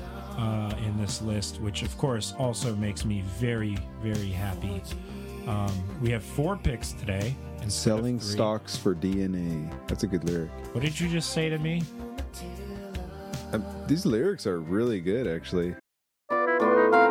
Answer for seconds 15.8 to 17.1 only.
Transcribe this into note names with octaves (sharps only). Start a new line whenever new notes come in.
B3 F4 D5
E4
A2 B3 D5 C6
D#4
C4 A#4 F5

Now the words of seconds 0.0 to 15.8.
uh, in this list, which of course also makes me very, very happy. Um, we have four picks today. Selling stocks for DNA. That's a good lyric. What did you just say to me? Um, these lyrics are really good, actually.